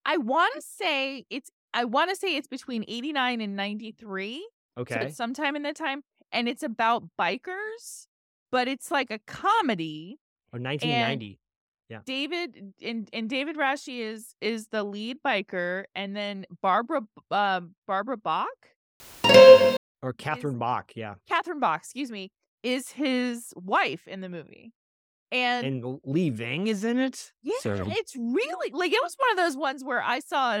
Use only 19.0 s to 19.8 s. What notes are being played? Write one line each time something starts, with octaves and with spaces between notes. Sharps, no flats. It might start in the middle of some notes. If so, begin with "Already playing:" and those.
A#5
C#5
C5